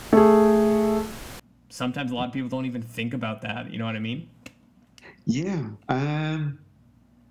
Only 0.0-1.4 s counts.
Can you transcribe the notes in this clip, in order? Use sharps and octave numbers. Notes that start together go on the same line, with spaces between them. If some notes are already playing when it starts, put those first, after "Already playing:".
A3 G#4